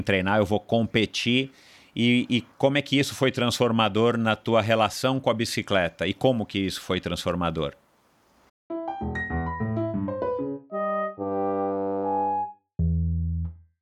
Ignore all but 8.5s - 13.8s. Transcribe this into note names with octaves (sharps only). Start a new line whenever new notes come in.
E4
G5
E1
A#6
E2
B5
A2
E4
G2
C5
B4
C#3
G3 D#5
G2 G4
G#5
E2